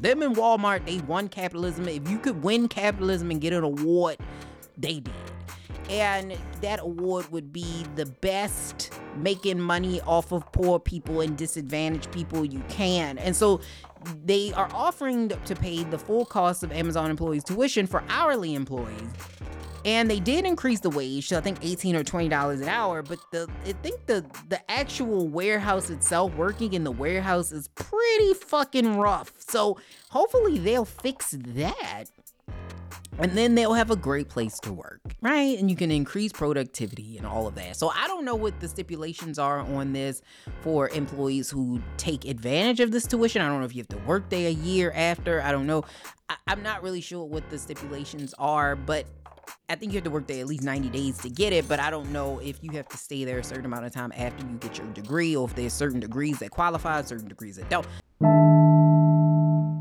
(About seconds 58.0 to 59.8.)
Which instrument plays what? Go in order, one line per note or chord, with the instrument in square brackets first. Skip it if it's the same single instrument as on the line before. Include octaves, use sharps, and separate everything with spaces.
[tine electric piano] D#3 G#3 D4 E5 A5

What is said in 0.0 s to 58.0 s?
Them and Walmart, they won capitalism. If you could win capitalism and get an award, they did. And that award would be the best making money off of poor people and disadvantaged people you can. And so they are offering to pay the full cost of Amazon employees' tuition for hourly employees. And they did increase the wage to I think 18 or 20 dollars an hour, but the I think the the actual warehouse itself, working in the warehouse is pretty fucking rough. So hopefully they'll fix that and then they'll have a great place to work, right? And you can increase productivity and all of that. So I don't know what the stipulations are on this for employees who take advantage of this tuition. I don't know if you have to work there a year after. I don't know. I- am not really sure what the stipulations are, but I think you have to work there at least 90 days to get it, but I don't know if you have to stay there a certain amount of time after you get your degree or if there's certain degrees that qualify, certain degrees that don't.